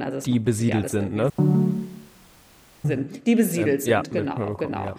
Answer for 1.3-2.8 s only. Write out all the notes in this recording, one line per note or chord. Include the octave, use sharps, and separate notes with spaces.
D3 F#3
F#3 A3